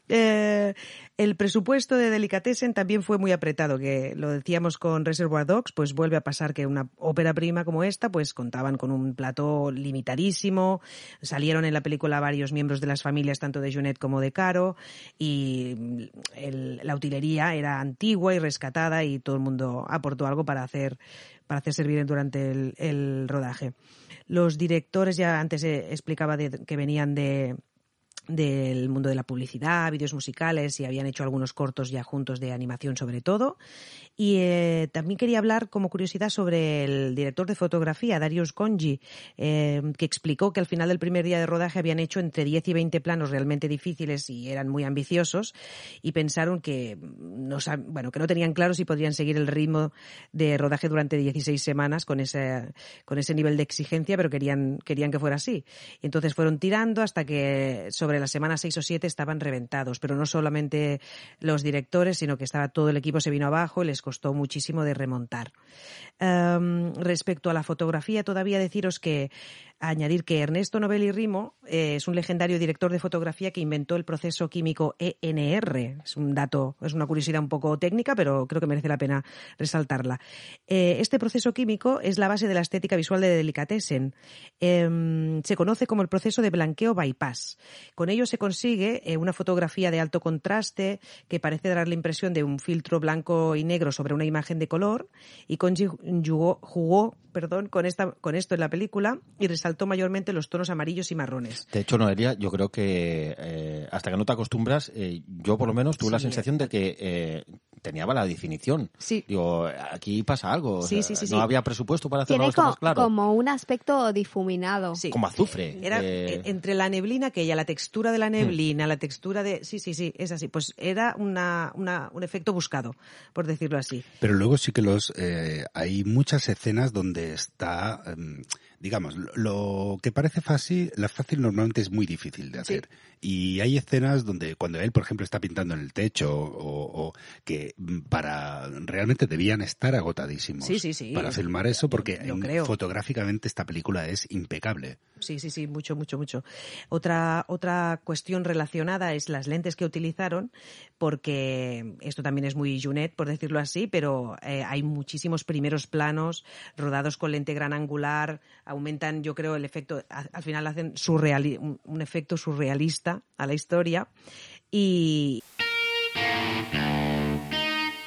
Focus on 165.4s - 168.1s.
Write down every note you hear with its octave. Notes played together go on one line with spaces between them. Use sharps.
A#4
A2 A#3
D2
D#4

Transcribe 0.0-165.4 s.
Eh, el presupuesto de Delicatessen también fue muy apretado, que lo decíamos con Reservoir Dogs, pues vuelve a pasar que una ópera prima como esta, pues contaban con un plató limitadísimo, salieron en la película varios miembros de las familias, tanto de Junet como de Caro, y el, la utilería era antigua y rescatada y todo el mundo aportó algo para hacer, para hacer servir durante el, rodaje. Los directores ya antes explicaba de, que venían de, del mundo de la publicidad, vídeos musicales y habían hecho algunos cortos ya juntos de animación sobre todo. Y eh, también quería hablar como curiosidad sobre el director de fotografía, Darius Conji, eh, que explicó que al final del primer día de rodaje habían hecho entre 10 y 20 planos realmente difíciles y eran muy ambiciosos y pensaron que no, bueno, que no tenían claro si podrían seguir el ritmo de rodaje durante 16 semanas con ese, con ese nivel de exigencia, pero querían, querían que fuera así. Entonces fueron tirando hasta que sobre la semana 6 o 7 estaban reventados, pero no solamente los directores, sino que estaba todo el equipo se vino abajo y les costó muchísimo de remontar. Um, respecto a la fotografía, todavía deciros que añadir que Ernesto Novelli Rimo eh, es un legendario director de fotografía que inventó el proceso químico ENR. Es un dato, es una curiosidad un poco técnica, pero creo que merece la pena resaltarla. Eh, este proceso químico es la base de la estética visual de Delicatessen. Eh, se conoce como el proceso de blanqueo bypass. Con ello se consigue eh, una fotografía de alto contraste que parece dar la impresión de un filtro blanco y negro sobre una imagen de color y Conji jugó, perdón, con, esta, con esto en la película y resaltó mayormente los tonos amarillos y marrones. De hecho, Noelia, yo creo que eh, hasta que no te acostumbras, eh, yo por lo menos tuve sí, la sensación de que eh, tenía la definición. Sí. Digo, aquí pasa algo. Sí, o sea, sí, sí, no había presupuesto para hacerlo esto co más claro. como un aspecto difuminado. Sí. Como azufre. Era eh, entre la neblina que ella, la textura de la neblina, la textura de... Sí, sí, sí, es así. Pues era una, una, un efecto buscado, por decirlo así. Pero luego sí que los eh, hay muchas escenas donde está em, digamos, lo, que parece fácil, la fácil normalmente es muy difícil de hacer. Sí. Y hay escenas donde cuando él, por ejemplo, está pintando en el techo o, o que para realmente debían estar agotadísimos sí, sí, sí. para filmar eso porque en, fotográficamente esta película es impecable. Sí, sí, sí, mucho, mucho, mucho. Otra, otra cuestión relacionada es las lentes que utilizaron, porque esto también es muy Junet, por decirlo así, pero eh, hay muchísimos primeros planos rodados con lente gran angular, aumentan, yo creo, el efecto, al final hacen un, un efecto surrealista a la historia y,